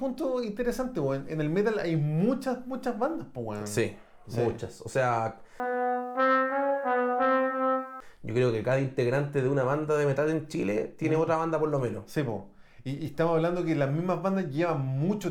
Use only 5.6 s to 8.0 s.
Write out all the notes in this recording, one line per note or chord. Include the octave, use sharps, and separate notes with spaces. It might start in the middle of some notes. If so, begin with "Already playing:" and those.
Already playing: B3
C4
C#4
B3
C4
C4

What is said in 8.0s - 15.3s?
yo creo que cada integrante de una banda de metal en Chile tiene otra banda por lo menos. Sí, po. Y, y estamos hablando que las mismas bandas llevan mucho